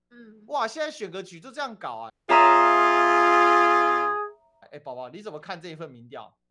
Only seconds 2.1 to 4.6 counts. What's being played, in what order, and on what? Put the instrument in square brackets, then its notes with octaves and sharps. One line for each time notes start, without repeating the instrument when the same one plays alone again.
[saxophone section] F2 F4 [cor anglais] G#4 [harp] E5 A#5 D#6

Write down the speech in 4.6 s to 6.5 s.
哎、欸，宝宝，你怎么看这一份民调？